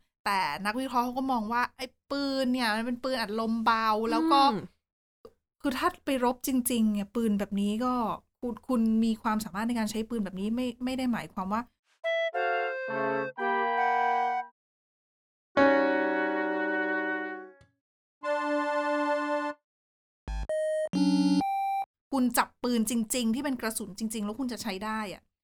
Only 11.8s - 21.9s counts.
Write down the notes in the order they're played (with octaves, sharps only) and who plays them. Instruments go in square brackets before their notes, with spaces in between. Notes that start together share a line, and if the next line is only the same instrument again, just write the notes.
[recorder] E5
[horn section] F#4 A4 F5 [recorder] C5
[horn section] C#3 A3
[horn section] A#3 G5 B5 [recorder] G4
[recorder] F#5
[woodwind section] G3 D#4 F#4 [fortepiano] C#4
[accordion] D4 A5 C6
[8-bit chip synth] G#1
D#5
F#3 C#4 D4
G5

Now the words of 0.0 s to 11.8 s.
แต่นักวิเคราะห์เขาก็มองว่าไอ้ปืนเนี่ย มันเป็นปืนอัดลมเบาแล้วก็อืมคือถ้าไปรบจริง ๆ เนี่ย ปืนแบบนี้ก็คุณคุณมีความสามารถในการใช้ปืนแบบนี้ไม่ไม่ได้หมายความว่า